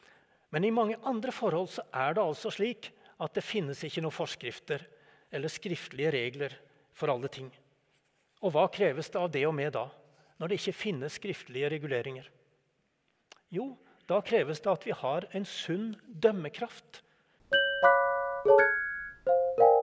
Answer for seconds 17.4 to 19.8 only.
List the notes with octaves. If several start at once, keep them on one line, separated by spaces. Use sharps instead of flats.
C#5 G6 F#7
C#5 F5 B5 D6 F#6 B6
G#4 A4 C#5 A5
F6 F#6 G#6 A6 C#7
C5 F5
A#4 C5 D5 F5 G5 G#5